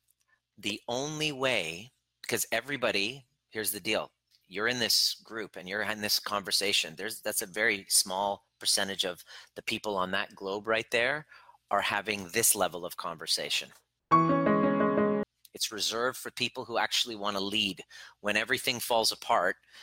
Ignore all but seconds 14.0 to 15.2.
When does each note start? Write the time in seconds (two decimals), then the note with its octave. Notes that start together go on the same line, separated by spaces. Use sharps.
14.11 E3 C#6
14.29 C#4
14.46 G#3
14.63 C#4
14.80 G#3
14.97 G#3